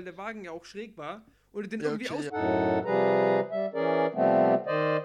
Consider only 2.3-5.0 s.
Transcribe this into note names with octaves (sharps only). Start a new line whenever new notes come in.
F#2 A2 D#4 A4 F#5
C3 F3 G3 G#4 B4 A#5
G3 E5
E3 C#4 G#4 A#4 D5
C3 F3 G3 A3 B3 C4
D#3 C5 D5 D#5